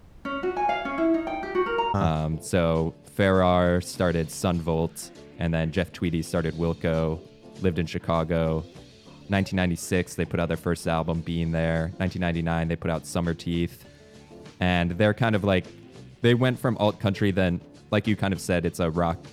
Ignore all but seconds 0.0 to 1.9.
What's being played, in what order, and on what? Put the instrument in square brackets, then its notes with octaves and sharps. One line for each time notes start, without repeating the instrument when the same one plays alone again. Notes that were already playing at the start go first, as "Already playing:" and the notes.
[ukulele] C#4
F#4
G#5
F5
C#4
E4
D#4
G5
G4
F#4
A#4
A#5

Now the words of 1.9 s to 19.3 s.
Um, so Farrar started Son Volt, and then Jeff Tweedy started Wilco, lived in Chicago. 1996, they put out their first album, Being There. 1999, they put out Summerteeth. And they're kind of like, they went from alt country, then, like you kind of said, it's a rock,